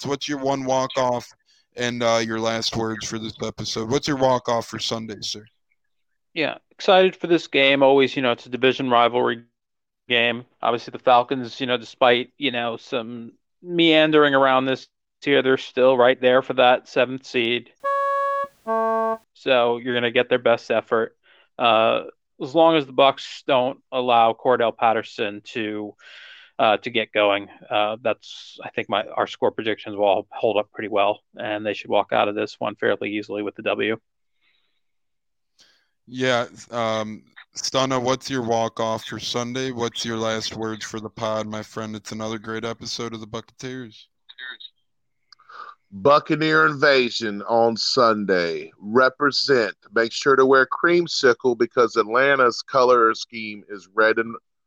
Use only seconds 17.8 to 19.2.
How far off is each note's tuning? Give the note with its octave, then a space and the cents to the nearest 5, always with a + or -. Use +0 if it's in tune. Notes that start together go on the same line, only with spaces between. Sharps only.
C#5 +10
A3 +30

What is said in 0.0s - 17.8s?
What's your one walk off and uh, your last words for this episode? What's your walk off for Sunday, sir? Yeah, excited for this game. Always, you know, it's a division rivalry game. Obviously, the Falcons, you know, despite you know some meandering around this year, they're still right there for that seventh seed.